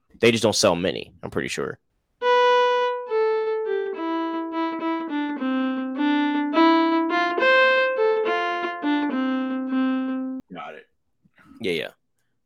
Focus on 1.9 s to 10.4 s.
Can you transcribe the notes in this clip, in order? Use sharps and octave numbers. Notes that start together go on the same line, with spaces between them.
B4
A4
G4
E4
E4
E4
D4
C4
D4
E4
F4
C5
A4
F4
D4
C4
C4